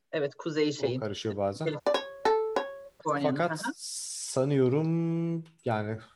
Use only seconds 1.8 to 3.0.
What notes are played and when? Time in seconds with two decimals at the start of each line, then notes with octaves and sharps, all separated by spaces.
1.86 D5
1.94 C#5
2.25 A4
2.56 C#5